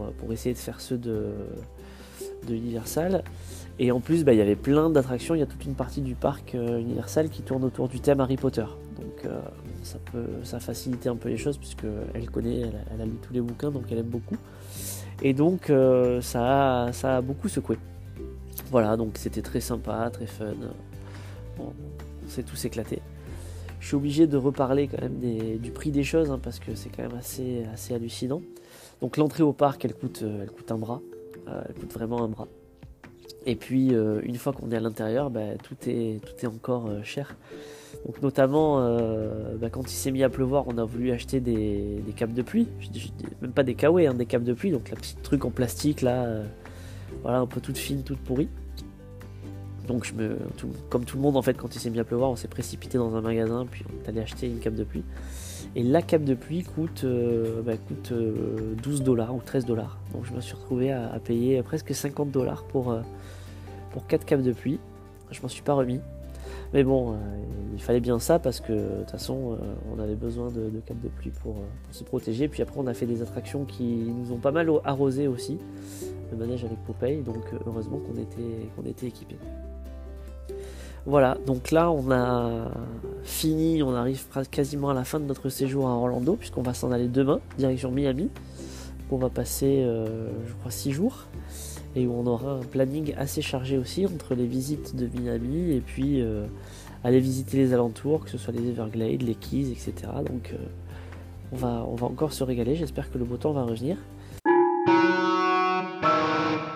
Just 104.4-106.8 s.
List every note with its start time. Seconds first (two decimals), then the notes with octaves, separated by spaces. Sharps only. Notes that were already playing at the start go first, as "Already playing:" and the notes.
104.46 D#4 F4 G#5
104.88 F#3 E4
106.03 D#3 E3 D#5 C#6 E6